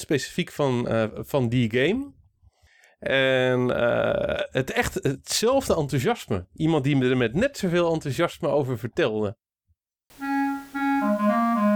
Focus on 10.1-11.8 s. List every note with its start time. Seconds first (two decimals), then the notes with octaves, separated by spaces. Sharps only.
10.20 C#4
10.75 C#4
11.02 G#3
11.17 G#3
11.28 A#3
11.55 G#3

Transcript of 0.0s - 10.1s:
Specifiek van, van die game. En het echt hetzelfde enthousiasme. Iemand die me er met net zoveel enthousiasme over vertelde.